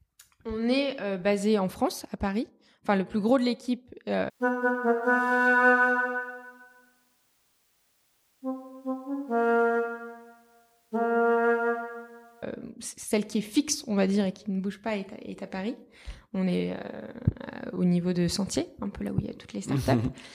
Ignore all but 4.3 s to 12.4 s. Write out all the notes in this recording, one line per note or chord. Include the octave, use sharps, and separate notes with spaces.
B3
B3
A#3
B3
C4
C4
C#4
A#3
A3
A#3